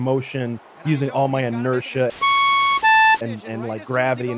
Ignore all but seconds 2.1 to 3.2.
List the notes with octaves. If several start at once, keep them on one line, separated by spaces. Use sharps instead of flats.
C#6
A5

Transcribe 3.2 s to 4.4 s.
and, and like gravity and